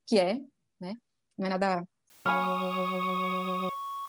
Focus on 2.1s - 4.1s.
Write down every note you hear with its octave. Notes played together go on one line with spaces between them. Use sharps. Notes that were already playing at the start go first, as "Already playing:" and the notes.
F#3 C#5 G#5 B5 C#6 D#6 F6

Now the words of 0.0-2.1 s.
que é, né? Não é nada